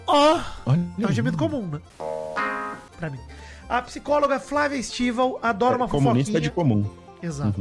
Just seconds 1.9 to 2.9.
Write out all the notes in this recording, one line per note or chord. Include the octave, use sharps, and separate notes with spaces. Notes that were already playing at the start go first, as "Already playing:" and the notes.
D#2
C#3 G#3 C4